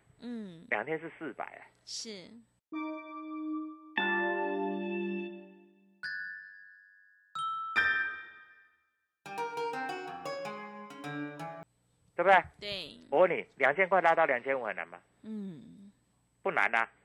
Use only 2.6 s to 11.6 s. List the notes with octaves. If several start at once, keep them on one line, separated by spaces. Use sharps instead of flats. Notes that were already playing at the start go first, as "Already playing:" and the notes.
D#4 D6
G3 D4 F4 A5
F#6 G#6 A6
E6 G7
D#6 G6 A6 A#6 D7
G3
A#4
A#4
C4
F#4
F2
C#5
G#3
C#4
D3
E3